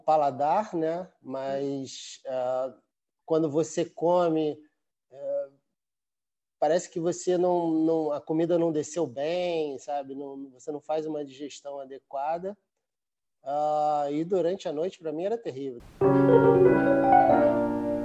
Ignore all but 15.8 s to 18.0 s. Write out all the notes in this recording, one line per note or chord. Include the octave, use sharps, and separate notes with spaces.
C#3 F#3 C#4 G4
B4
A#4
G4
F#4
G3 C#4 E4 B4
C#5
G5
F#5
E5
A#2 A#3 D4 A#4 D5